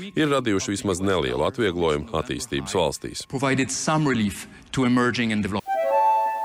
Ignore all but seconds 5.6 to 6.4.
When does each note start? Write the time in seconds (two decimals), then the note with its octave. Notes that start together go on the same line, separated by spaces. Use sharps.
5.68 G5
5.76 E5
5.83 C#5
5.91 A5